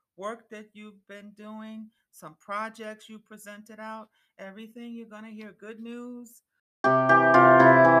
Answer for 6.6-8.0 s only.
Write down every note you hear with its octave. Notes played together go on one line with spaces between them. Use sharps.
C3 G4
E3 G4
C3 F4
C3 E4
E3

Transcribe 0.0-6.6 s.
work that you've been doing, some projects you presented out, everything. You're going to hear good news.